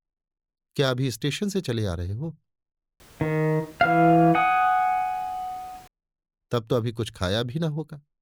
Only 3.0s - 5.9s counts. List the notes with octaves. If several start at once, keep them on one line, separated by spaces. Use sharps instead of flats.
D#3
E3 F5
F#5 G#5 D#6